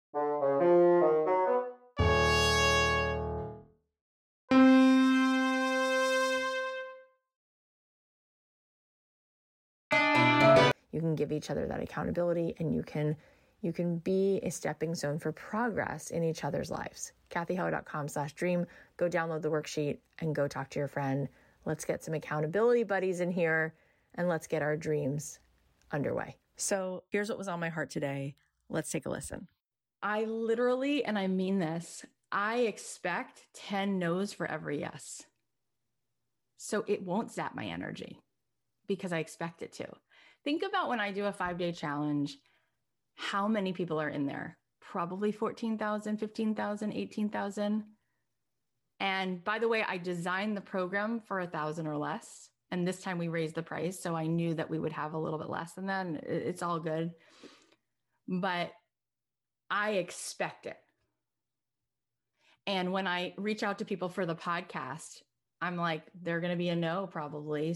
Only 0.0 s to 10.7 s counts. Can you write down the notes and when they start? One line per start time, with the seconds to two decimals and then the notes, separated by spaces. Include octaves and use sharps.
0.14 D3
0.41 C#3
0.59 F3
1.01 D#3
1.26 F#3
1.46 B3
1.99 D#1 C#5
4.51 C4 C5
9.92 D4 D#5 G#5
10.15 B2 D#4 E4
10.41 C#3 A#3 E5
10.56 D2 B2 G3 B3 G4 B4 D5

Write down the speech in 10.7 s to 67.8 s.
you can give each other that accountability and you can you can be a stepping stone for progress in each other's lives. cathyheller.com slash dream. Go download the worksheet and go talk to your friend. Let's get some accountability buddies in here and let's get our dreams underway. So here's what was on my heart today. Let's take a listen. I literally, and I mean this, I expect 10 no's for every yes. So it won't zap my energy because I expect it to. Think about when I do a five day challenge, how many people are in there? Probably 14,000, 15,000, 18,000. And by the way, I designed the program for a thousand or less. And this time we raised the price. So I knew that we would have a little bit less than that. It's all good. But I expect it. And when I reach out to people for the podcast, I'm like, they're going to be a no probably.